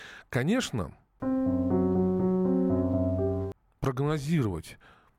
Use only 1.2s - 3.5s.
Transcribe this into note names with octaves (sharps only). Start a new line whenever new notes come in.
C4
F#2
F#3
F#3
F#3
C4
F#2
F#2
G4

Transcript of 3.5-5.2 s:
прогнозировать